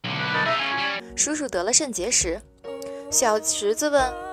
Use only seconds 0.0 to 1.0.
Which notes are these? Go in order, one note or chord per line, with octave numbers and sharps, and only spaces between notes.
B1 D3
B4
D#4 A#4 B4 A5
D#4 F4 G#4 D#5 E5
C#4 G#5
G3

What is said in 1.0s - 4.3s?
：“叔叔得了肾结石。”小侄子问